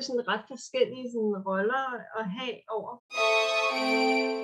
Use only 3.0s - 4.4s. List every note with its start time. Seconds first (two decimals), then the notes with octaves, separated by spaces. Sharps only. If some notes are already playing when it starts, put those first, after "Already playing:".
3.15 A4 C5 E5 C#6 D#6
3.73 A3 C4 G5 D7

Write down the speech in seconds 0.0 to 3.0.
sådan ret forskellige sådan, roller at have over